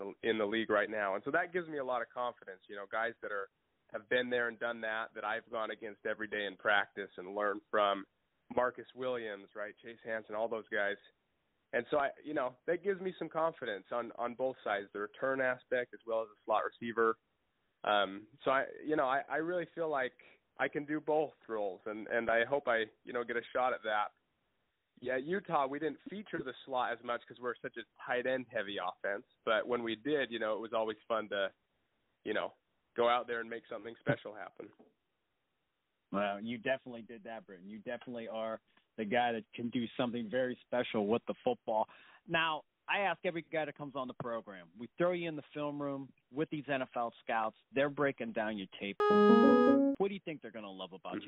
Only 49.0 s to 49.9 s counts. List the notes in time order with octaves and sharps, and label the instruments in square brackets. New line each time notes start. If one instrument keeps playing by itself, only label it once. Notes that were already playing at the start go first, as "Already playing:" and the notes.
Already playing: [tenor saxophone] G#4
[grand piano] G#3
A#3
C#4
B3
C#4